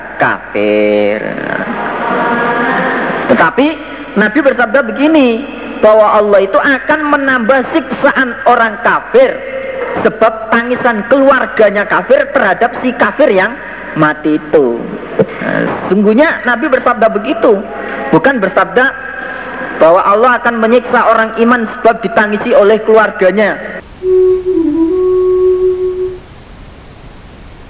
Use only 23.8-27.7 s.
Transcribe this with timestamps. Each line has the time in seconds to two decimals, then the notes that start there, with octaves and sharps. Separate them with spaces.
24.02 F#4
24.45 F#4
24.54 E4
24.63 D4
24.73 E4
24.88 F#4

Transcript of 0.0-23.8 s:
kafir. Tetapi Nabi bersabda begini bahwa Allah itu akan menambah siksaan orang kafir sebab tangisan keluarganya kafir terhadap si kafir yang mati itu. Nah, sungguhnya Nabi bersabda begitu. Bukan bersabda bahwa Allah akan menyiksa orang iman sebab ditangisi oleh keluarganya.